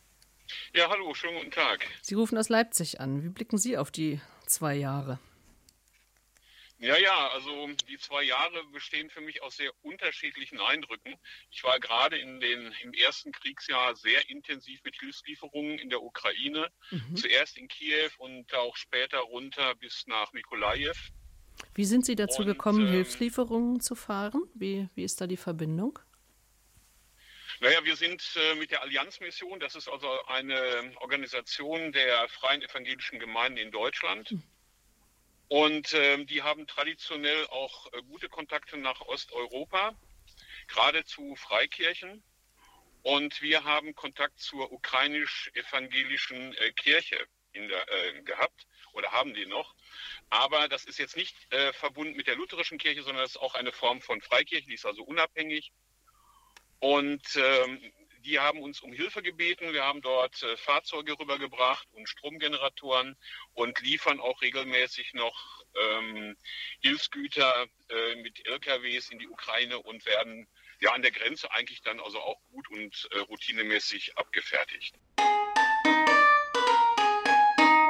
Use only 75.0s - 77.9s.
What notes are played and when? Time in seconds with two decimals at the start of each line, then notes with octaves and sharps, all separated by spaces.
75.18 G#4
75.56 A5
75.85 D#4
76.07 D5
76.54 B4
76.67 A#4
76.97 G#4
77.25 G#5
77.58 D#4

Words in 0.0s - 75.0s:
Ja, hallo, schönen guten Tag. Sie rufen aus Leipzig an. Wie blicken Sie auf die zwei Jahre? Ja, ja, also die zwei Jahre bestehen für mich aus sehr unterschiedlichen Eindrücken. Ich war gerade in den, im ersten Kriegsjahr sehr intensiv mit Hilfslieferungen in der Ukraine. Mhm. Zuerst in Kiew und auch später runter bis nach Mikolajew. Wie sind Sie dazu und, gekommen, ähm, Hilfslieferungen zu fahren? Wie, wie ist da die Verbindung? Naja, wir sind äh, mit der Allianzmission, das ist also eine Organisation der Freien Evangelischen Gemeinden in Deutschland. Und äh, die haben traditionell auch äh, gute Kontakte nach Osteuropa, gerade zu Freikirchen. Und wir haben Kontakt zur ukrainisch-evangelischen äh, Kirche der, gehabt oder haben die noch. Aber das ist jetzt nicht verbunden mit der lutherischen Kirche, sondern das ist auch eine Form von Freikirche, die ist also unabhängig. Und ähm, die haben uns um Hilfe gebeten. Wir haben dort äh, Fahrzeuge rübergebracht und Stromgeneratoren und liefern auch regelmäßig noch ähm, Hilfsgüter äh, mit LKWs in die Ukraine und werden ja an der Grenze eigentlich dann also auch gut und äh, routinemäßig abgefertigt.